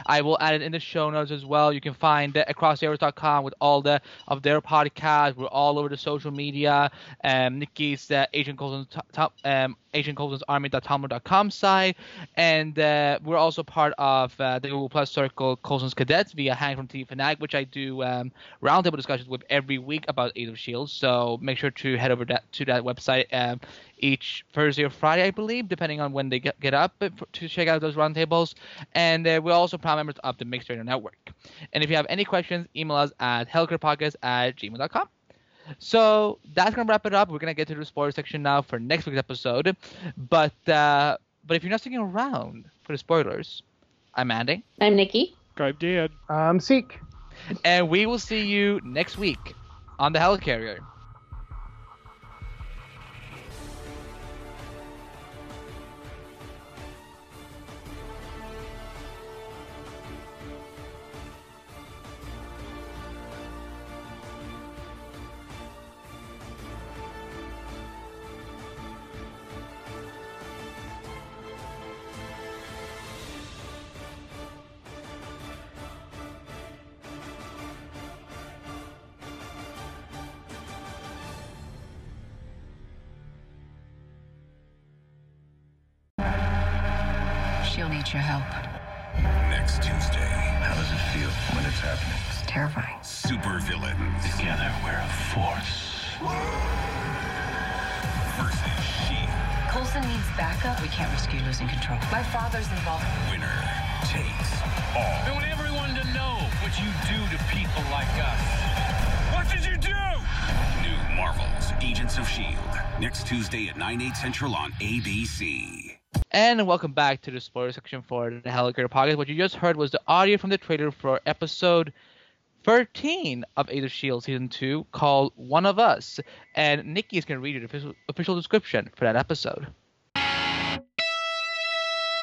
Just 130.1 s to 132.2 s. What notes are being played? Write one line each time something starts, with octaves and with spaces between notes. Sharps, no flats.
E2 C#4
E5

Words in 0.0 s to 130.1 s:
I will add it in the show notes as well. You can find it acrossthehours.com with all the of their podcasts. We're all over the social media. Um, Nicki's uh, Agent Coulson's top, um, Agent Coulson's Army.tumblr.com site, and uh, we're also part of uh, the Google Plus Circle Coulson's Cadets via Hang from TV Fanatic, which I do um, roundtable discussions with every week about Age of Shields. So make sure to head over that, to that website um, each Thursday or Friday, I believe, depending on when they get, get up to check out those roundtables. And uh, we're also proud members of the Mixed Radio Network. And if you have any questions, email us at helicarrierpodcast at gmail.com. So that's gonna wrap it up. We're gonna get to the spoiler section now for next week's episode. But uh, but if you're not sticking around for the spoilers, I'm Andy. I'm Nicki. I'm Dan. I'm Siike. and we will see you next week on the Helicarrier. Need your help. Next Tuesday, How does it feel when it's happening? It's terrifying. super villains Together, we're a force. versus Shield. Coulson needs backup. We can't risk you losing control. My father's involved. Winner takes all. I want everyone to know what you do to people like us. What did you do? New Marvels Agents of S.H.I.E.L.D. Next Tuesday at 9, 8 central on ABC. And welcome back to the spoiler section for the Helicarrier podcast. What you just heard was the audio from the trailer for episode 13 of Age of S.H.I.E.L.D. Season 2 called One of Us. And Nicki is going to read you the official, official description for that episode.